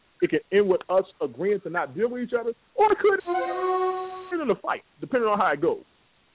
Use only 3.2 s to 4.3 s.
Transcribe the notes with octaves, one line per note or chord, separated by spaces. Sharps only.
F4
F#5
C5
D#5
F#4